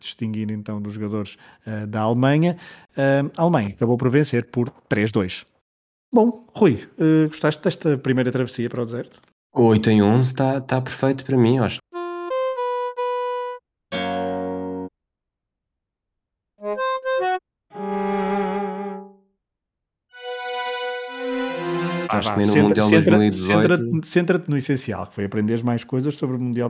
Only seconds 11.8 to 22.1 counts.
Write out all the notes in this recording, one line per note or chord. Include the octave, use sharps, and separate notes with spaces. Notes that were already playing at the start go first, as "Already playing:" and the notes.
F4
C5
B4
B4
F#2 A#3 C#5
G#3
C5
C5
F#4
G3 G#4
B4 F#5 F#6
C4 B4
E3 F3 F4 C5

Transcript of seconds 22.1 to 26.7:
ah, acho que nem no Mundial centra, 2018. Centra-te centra no essencial, que foi aprender mais coisas sobre o Mundial